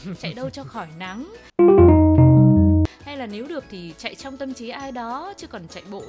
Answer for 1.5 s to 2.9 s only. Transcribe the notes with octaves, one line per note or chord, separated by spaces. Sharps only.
G3 F4
G4
F2 F4
D#4
F2
C3 D#4
G3
F2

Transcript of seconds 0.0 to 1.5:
chạy đâu cho khỏi nắng